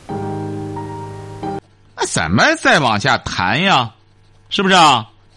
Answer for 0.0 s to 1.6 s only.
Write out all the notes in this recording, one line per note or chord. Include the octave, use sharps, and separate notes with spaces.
G#2 D#3 G3 G5
A#5
D#3 G3 G5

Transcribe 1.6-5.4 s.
那怎么再往下谈呀？是不是啊？